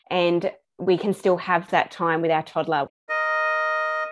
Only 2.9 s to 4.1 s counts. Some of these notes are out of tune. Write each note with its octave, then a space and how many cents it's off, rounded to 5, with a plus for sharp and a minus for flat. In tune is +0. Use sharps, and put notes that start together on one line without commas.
A#4 +0 D#5 +0